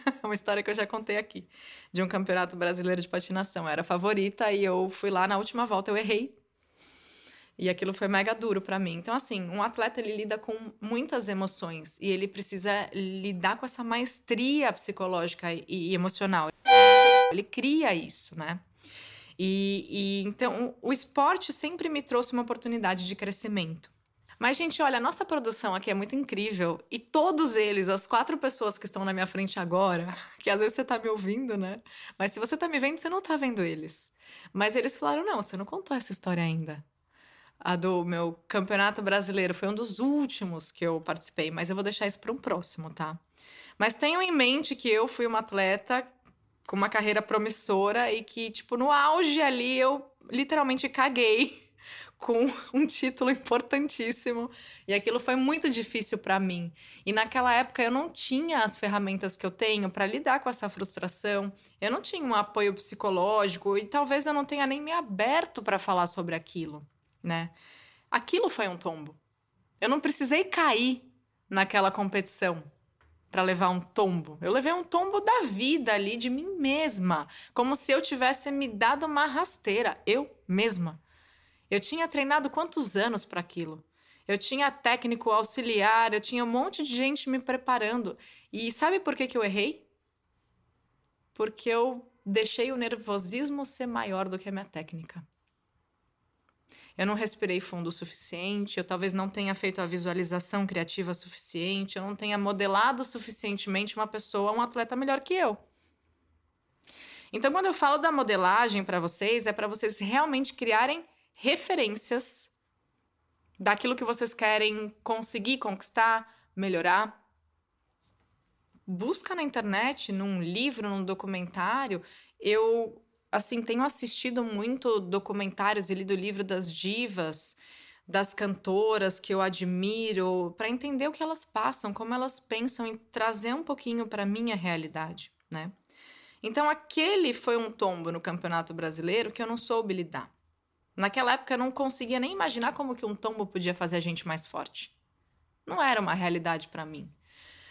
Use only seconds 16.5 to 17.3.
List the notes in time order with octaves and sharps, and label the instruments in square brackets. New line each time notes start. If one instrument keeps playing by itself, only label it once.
[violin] B4 G5